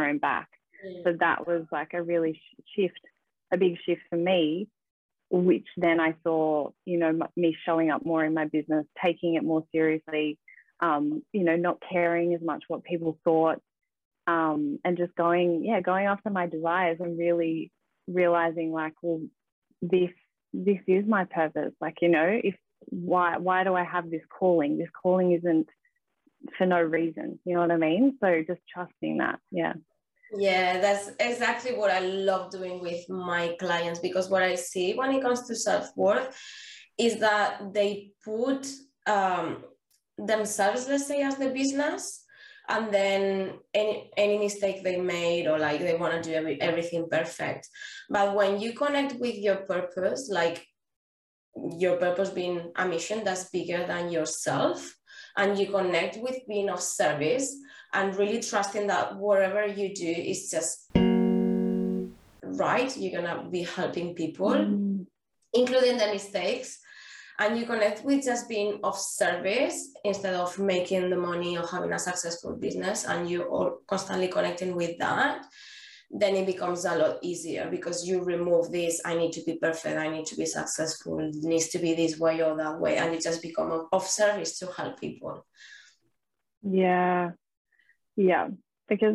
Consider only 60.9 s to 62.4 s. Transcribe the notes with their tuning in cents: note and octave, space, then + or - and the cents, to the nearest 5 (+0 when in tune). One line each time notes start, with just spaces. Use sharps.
F#3 +10 A#3 +0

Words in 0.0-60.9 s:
own back. So that was like a really shift a big shift for me which then i saw you know me showing up more in my business taking it more seriously um, you know not caring as much what people thought um, and just going yeah going after my desires and really realizing like well this this is my purpose. Like you know if why why do i have this calling? This calling isn't for no reason. You know what i mean? So just trusting that. Yeah yeah that's exactly what i love doing with my clients because what i see when it comes to self-worth is that they put um, themselves let's say as the business and then any any mistake they made or like they want to do every, everything perfect. But when you connect with your purpose like your purpose being a mission that's bigger than yourself and you connect with being of service and really trusting that whatever you do is just